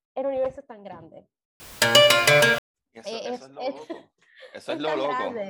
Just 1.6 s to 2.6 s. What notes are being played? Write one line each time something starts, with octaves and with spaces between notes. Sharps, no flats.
A#2
D5
F4
D3
A#3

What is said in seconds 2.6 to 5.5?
Eso, es, lo loco. Eso es, lo loco.